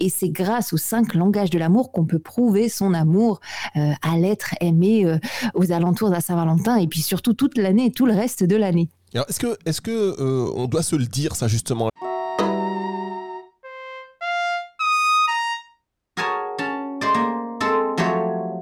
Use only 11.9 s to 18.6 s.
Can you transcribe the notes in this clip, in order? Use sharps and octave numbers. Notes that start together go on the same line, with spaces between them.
F#4 E5 A#5
G3 E4 B4 D#5
C5
F5
D#6
A#5
F#4 G#4 A#4 C#5 G#5 A5
C#4 A5
G#3 C5 D5
A#3
G#3 C4 A4
F3 F#3 A3 G4 C#5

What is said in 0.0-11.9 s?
Et c'est grâce aux cinq langages de l'amour qu'on peut prouver son amour à l'être aimé aux alentours de Saint-Valentin et puis surtout toute l'année et tout le reste de l'année. Est-ce que, euh, on doit se le dire ça justement?